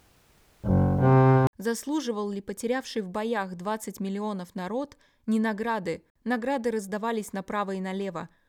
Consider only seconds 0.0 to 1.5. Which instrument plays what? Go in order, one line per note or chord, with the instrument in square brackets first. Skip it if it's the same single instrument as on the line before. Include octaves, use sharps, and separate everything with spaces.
[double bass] F#1
C3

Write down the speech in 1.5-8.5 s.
Заслуживал ли потерявший в боях 20 миллионов народ не награды? Награды раздавались направо и налево,